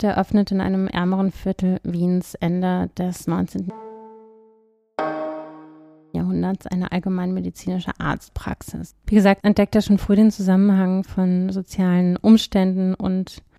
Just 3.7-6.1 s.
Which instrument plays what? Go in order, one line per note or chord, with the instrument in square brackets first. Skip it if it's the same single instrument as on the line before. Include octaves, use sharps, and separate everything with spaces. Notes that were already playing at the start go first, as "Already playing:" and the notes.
Already playing: [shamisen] A3
D#3